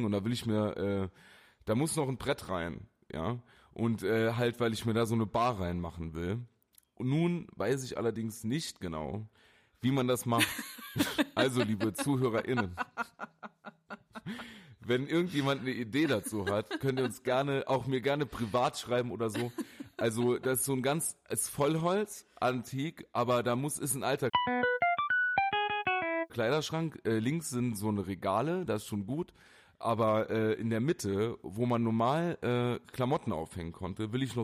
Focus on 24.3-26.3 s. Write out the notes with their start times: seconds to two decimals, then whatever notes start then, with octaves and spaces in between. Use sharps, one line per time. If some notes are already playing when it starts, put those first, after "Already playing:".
24.35 B5
24.47 B3
24.63 B4
24.82 F5
24.98 D6
25.10 F#6
25.38 G5
25.53 G#4
25.70 G#4
25.87 F#4
26.02 E4